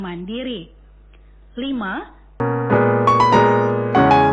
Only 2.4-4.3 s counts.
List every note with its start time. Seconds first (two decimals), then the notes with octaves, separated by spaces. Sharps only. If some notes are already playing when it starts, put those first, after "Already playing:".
Already playing: B2 A#3 C#4
2.70 A#2 G#3 B3
3.07 C#6
3.20 B5
3.32 A#2 G#3 B3 A#5
3.95 E2 C#3 G#3 C#4 F#5
4.11 G#5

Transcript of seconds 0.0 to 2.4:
Mandiri. 5.